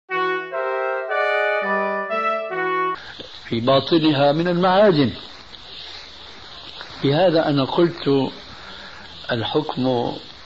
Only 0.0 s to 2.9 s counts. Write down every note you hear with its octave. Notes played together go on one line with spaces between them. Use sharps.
E3 F#4
G4 A#4 C5 E5
G#4 D5 D#5 F#5
G3 B4 D5 D#5
A3 D5 E5
E3 F#4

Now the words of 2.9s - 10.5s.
في باطنها من المعادن بهذا أنا قلت الحكم